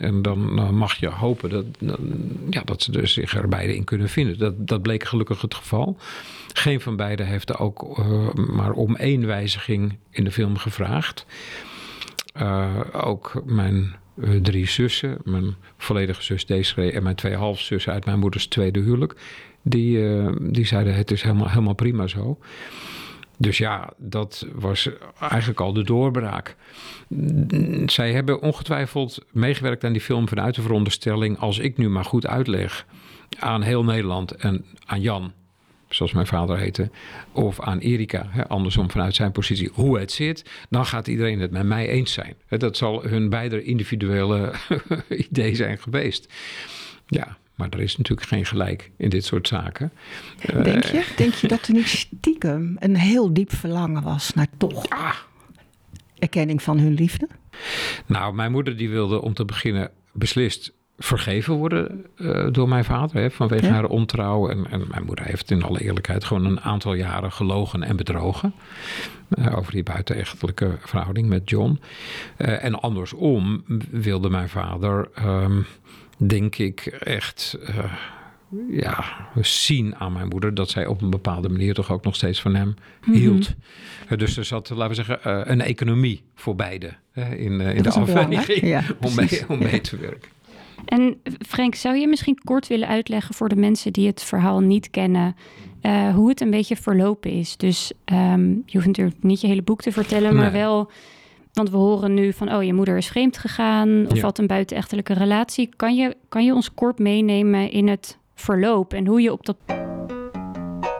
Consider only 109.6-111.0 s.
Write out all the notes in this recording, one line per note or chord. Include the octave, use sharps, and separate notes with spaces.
F2 A2 C#5 D#5 G5
B3
F#2
F2
B4 C#5 D#5 F#5 A5 A#5